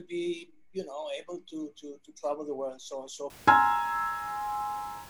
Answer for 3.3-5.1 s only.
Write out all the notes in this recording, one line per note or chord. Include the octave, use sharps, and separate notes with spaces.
G#5 A#5 C6 E6 F6 G#6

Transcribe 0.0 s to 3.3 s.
be, you know, able to, to, to travel the world and so on and so